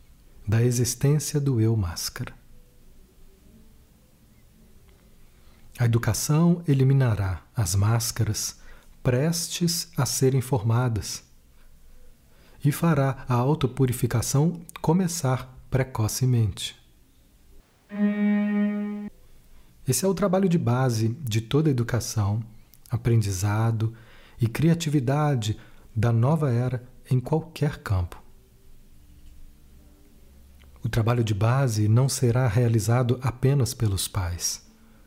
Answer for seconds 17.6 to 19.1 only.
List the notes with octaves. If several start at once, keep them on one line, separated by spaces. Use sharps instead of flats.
G#3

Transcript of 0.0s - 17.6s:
da existência do eu máscara. A educação eliminará as máscaras prestes a serem formadas e fará a autopurificação começar precocemente.